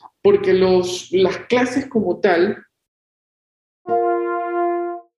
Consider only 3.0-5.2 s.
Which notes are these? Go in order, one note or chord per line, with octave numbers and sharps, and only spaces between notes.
F4 A#4 F5